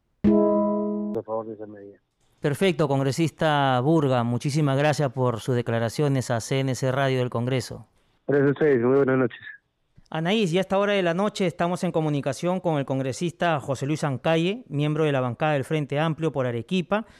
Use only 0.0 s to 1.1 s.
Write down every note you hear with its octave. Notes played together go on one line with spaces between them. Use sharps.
G#3 E4